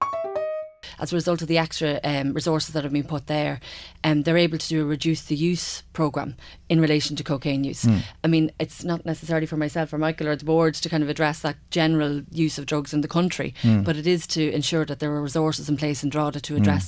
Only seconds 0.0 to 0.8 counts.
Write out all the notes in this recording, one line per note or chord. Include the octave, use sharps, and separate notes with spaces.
C#6
E5
G4
D#5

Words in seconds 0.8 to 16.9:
As a result of the extra um, resources that have been put there, um, they're able to do a reduce the use program in relation to cocaine use. Hmm. Mm. I mean, it's not necessarily for myself or Michael or the board to kind of address that general use of drugs in the country, Hmm. but it is to ensure that there are resources in place in Drogheda to address